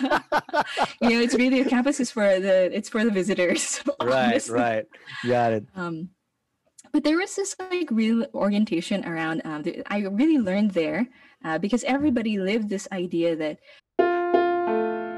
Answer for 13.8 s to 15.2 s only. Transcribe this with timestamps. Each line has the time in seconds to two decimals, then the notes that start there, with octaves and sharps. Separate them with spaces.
13.99 F4
14.34 F4
14.67 A3